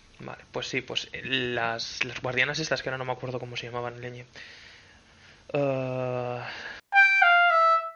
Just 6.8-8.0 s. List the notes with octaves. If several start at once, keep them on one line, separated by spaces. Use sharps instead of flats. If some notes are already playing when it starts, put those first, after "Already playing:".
G5
F5
E5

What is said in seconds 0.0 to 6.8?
Vale, pues sí, pues eh, las, las guardianas estas, que ahora no me acuerdo cómo se llamaban, leñe. Eh,